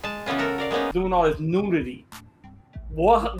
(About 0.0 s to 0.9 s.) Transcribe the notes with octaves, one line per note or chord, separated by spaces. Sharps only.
G#3 A5
C#3 E3 B3 C#4 F4
F#4 A4 A#4
A#4 D5 F5
G#3 A#3 B3 C#4 D#4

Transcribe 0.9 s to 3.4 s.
doing all this nudity. What